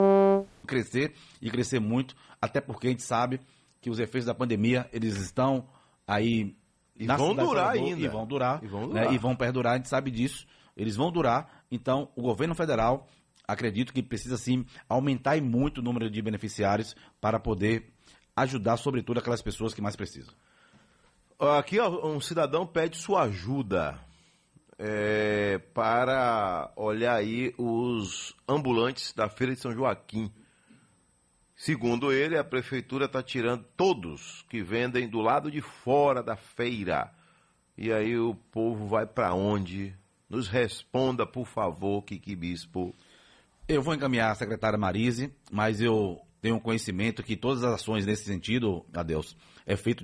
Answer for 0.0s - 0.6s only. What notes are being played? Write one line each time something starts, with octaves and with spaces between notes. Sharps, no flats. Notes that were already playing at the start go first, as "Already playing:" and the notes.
Already playing: G3